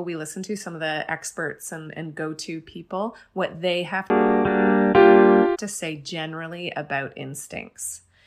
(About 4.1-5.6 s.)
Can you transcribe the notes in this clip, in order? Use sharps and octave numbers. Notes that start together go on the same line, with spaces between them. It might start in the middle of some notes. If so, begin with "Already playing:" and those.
Already playing: G3 A#3 D4 F#4 G#4
G3 A#3 D4
G3 A#3 D4 F4 G4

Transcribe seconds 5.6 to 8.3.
to say generally about instincts.